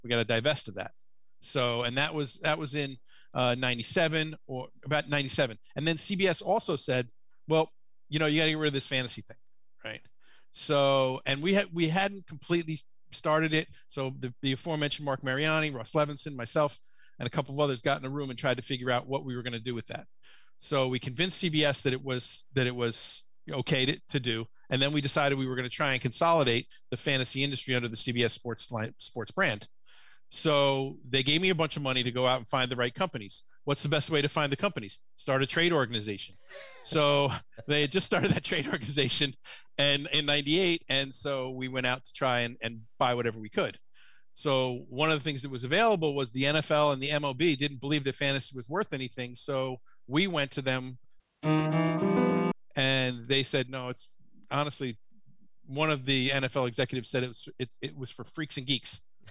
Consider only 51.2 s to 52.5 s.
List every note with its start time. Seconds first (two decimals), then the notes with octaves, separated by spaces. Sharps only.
51.44 D#3 D#4
51.59 D#4
51.73 E3 D#4
51.87 D#4
52.02 F3 G3
52.16 B3
52.31 B3